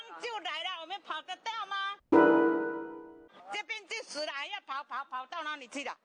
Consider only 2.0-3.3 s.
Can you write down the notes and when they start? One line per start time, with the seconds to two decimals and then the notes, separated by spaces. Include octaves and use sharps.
2.12 D4 E4 G#4 A#4 B4